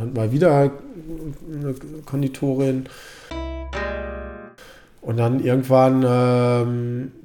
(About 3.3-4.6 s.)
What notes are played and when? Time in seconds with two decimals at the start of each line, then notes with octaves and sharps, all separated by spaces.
3.31 C2 E4
3.73 A#2 G3 G#3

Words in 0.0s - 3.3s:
hatten wir wieder eine Konditorin.